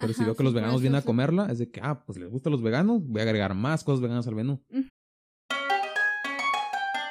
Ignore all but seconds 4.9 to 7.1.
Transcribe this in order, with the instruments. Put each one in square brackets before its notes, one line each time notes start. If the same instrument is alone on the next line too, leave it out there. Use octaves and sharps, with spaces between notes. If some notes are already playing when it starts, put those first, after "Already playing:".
[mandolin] C#4
G4
D#5
G#5
C#4
C#6
G#5
G5
D4